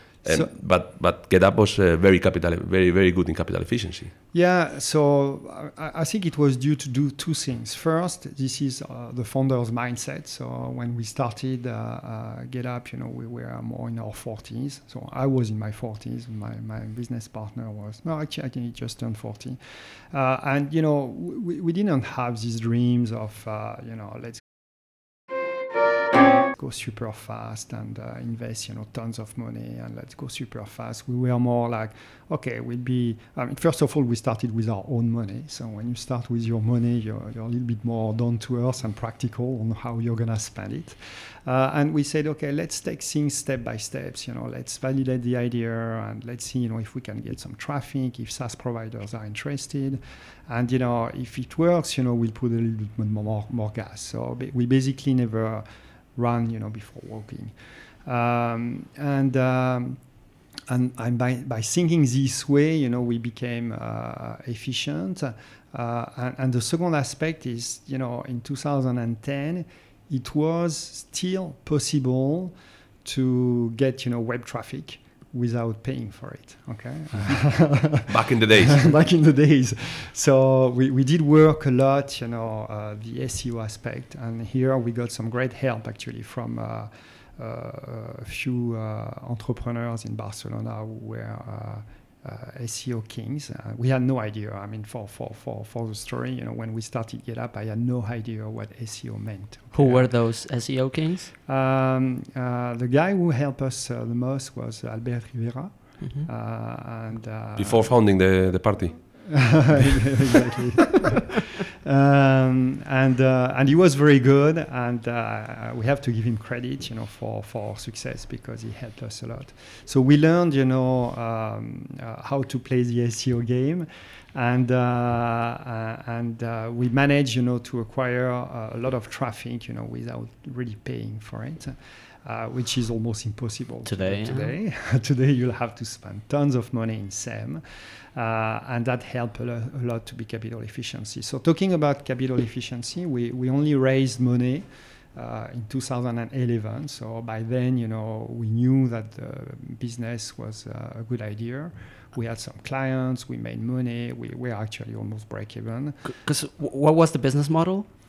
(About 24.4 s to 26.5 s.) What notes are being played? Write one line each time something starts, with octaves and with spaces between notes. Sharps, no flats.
C5
A#4 D5
A#2 C4 C#4 C#5